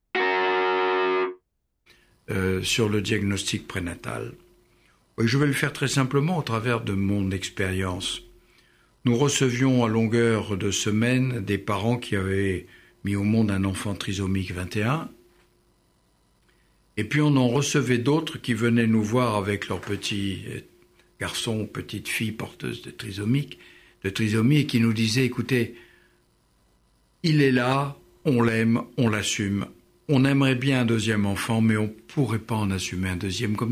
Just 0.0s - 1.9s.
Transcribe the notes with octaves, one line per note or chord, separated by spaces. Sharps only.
F#4 A#4